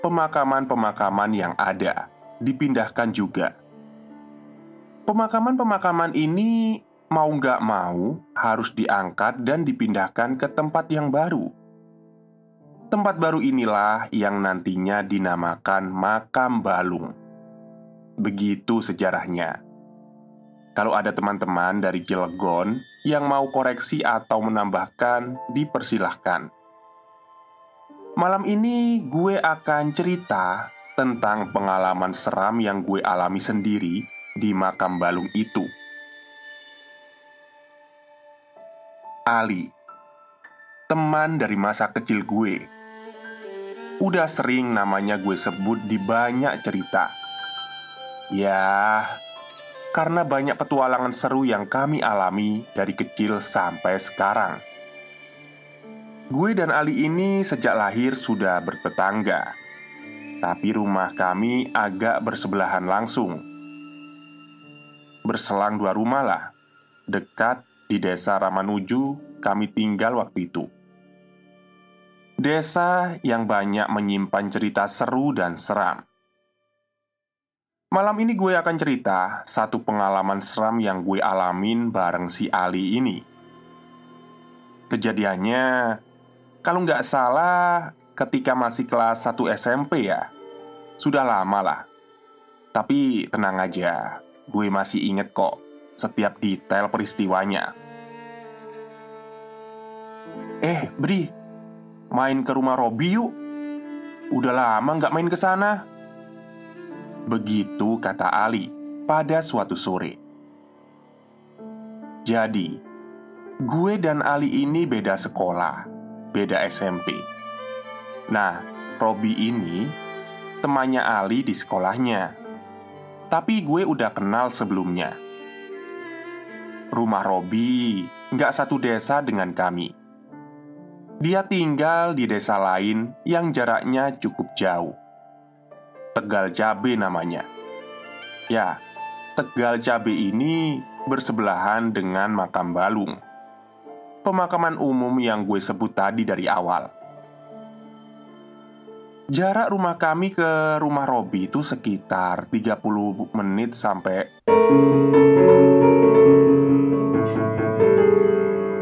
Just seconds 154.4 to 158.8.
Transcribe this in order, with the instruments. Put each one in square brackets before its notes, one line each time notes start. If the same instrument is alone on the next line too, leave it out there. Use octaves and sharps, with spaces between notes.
[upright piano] A3 A#4
C#3
C#3
C#3 A4
F#3
A4
C#3
C#3 A#4
A3
A4
C#3
C#3
C#3
A3
A2
A2
A2
G3 A4
G#4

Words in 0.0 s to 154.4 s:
pemakaman-pemakaman yang ada dipindahkan juga. Pemakaman-pemakaman ini mau nggak mau harus diangkat dan dipindahkan ke tempat yang baru. Tempat baru inilah yang nantinya dinamakan makam balung. Begitu sejarahnya. Kalau ada teman-teman dari Cilegon yang mau koreksi atau menambahkan, dipersilahkan. Malam ini gue akan cerita tentang pengalaman seram yang gue alami sendiri di makam balung itu. Ali, teman dari masa kecil gue, udah sering namanya gue sebut di banyak cerita. Ya, karena banyak petualangan seru yang kami alami dari kecil sampai sekarang. Gue dan Ali ini sejak lahir sudah bertetangga, tapi rumah kami agak bersebelahan langsung. Berselang dua rumah lah, dekat di desa Ramanuju kami tinggal waktu itu. Desa yang banyak menyimpan cerita seru dan seram. Malam ini gue akan cerita satu pengalaman seram yang gue alamin bareng si Ali ini. Kejadiannya, kalau nggak salah, ketika masih kelas 1 SMP ya. Sudah lama lah. Tapi tenang aja, gue masih inget kok setiap detail peristiwanya. Eh, Bri, main ke rumah Robi yuk. Udah lama nggak main ke sana. Begitu kata Ali pada suatu sore. Jadi, gue dan Ali ini beda sekolah, beda SMP. Nah, Robi ini temannya Ali di sekolahnya. Tapi gue udah kenal sebelumnya. Rumah Robi nggak satu desa dengan kami. Dia tinggal di desa lain yang jaraknya cukup jauh. Tegal Cabe namanya. Ya, Tegal Cabe ini bersebelahan dengan makam Balung. Pemakaman umum yang gue sebut tadi dari awal. Jarak rumah kami ke rumah Robi itu sekitar 30 menit sampai